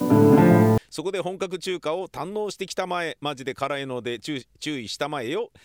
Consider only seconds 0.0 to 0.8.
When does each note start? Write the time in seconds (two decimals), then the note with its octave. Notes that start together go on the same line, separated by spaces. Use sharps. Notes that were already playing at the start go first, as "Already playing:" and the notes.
Already playing: F#3 B3 D4
0.10 A2 D3
0.31 A2 D3
0.37 F3
0.51 A2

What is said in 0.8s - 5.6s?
そこで本格中華を堪能してきたまえマジで辛いので注意したまえよ。